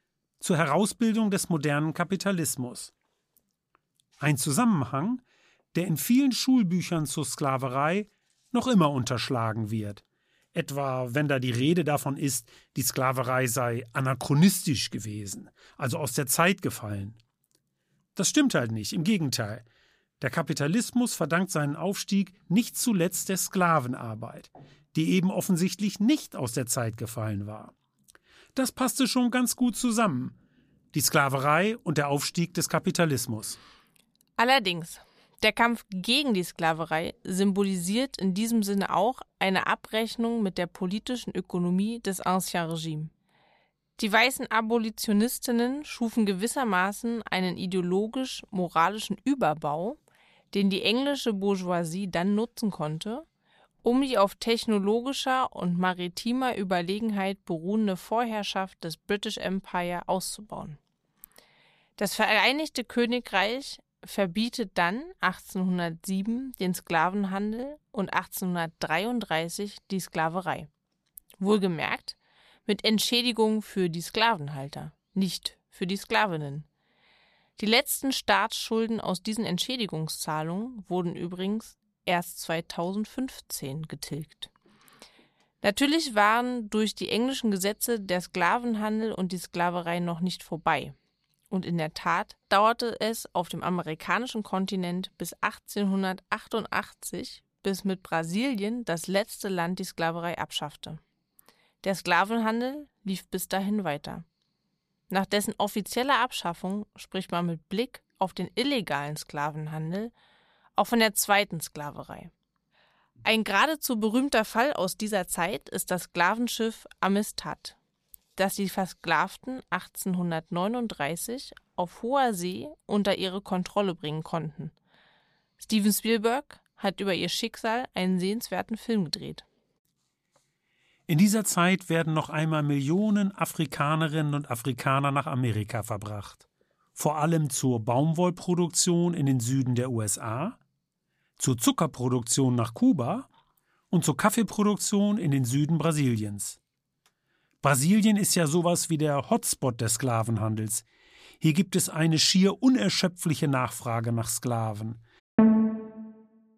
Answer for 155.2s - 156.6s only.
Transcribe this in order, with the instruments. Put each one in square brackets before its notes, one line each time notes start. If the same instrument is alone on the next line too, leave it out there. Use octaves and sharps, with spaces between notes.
[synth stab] A3